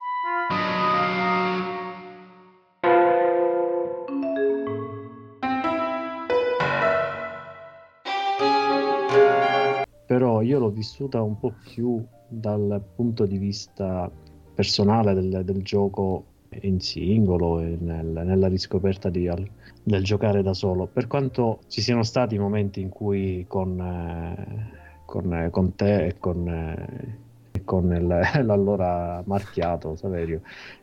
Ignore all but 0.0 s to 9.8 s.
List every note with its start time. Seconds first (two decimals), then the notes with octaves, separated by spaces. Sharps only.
0.01 B5
0.25 F4
0.51 F#3 D4 D#5
0.93 F5
1.21 A#5
2.84 F4 B4 C5 A5
4.08 C#4
4.23 E5
4.36 G#4
4.50 A#3
4.67 A2
5.43 C4
5.64 E4
6.30 B4
6.60 F#1
6.82 E5
8.05 G4
8.39 C#4 G#4 G#5
8.68 C#4 G4 C#5
9.09 C3 G3 G#3 C#5 F5
9.41 G5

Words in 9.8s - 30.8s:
però io l'ho vissuta un po' più dal punto di vista personale del, del gioco in singolo e nel, nella riscoperta di, del giocare da solo, per quanto ci siano stati momenti in cui con, eh, con, con te e con eh, con il, l'allora marchiato Saverio,